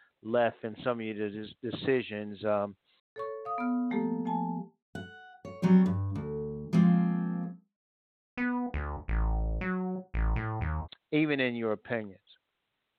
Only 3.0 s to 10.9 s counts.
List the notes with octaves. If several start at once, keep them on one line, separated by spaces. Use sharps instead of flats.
A4 C#5 C#6
F5 D#6
B3 F6
F3 G3 A3 A#3 G4 A4
F3 A3 G#5 A5
F#5
C#5
F#3 G3 C4 C#5
G2
D2
F3 G#3 A#3 C4
B3
D2
A1
F#3
A1
A2
D#2